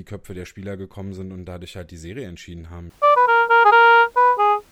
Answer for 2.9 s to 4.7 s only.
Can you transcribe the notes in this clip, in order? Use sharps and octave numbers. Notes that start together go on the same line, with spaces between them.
D5
B4
A#4
A#4
G#4
A#4
B4
G#4